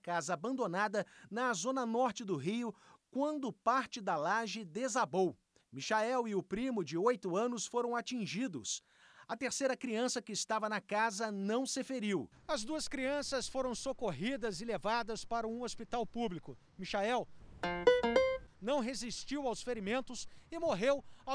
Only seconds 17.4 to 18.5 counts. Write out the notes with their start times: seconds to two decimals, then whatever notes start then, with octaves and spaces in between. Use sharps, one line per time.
17.63 F3
17.87 B4
18.03 A#3
18.16 C5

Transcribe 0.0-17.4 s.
casa abandonada na zona norte do Rio quando parte da laje desabou. Michael e o primo, de 8 anos, foram atingidos. A terceira criança que estava na casa não se feriu. As duas crianças foram socorridas e levadas para um hospital público. Michael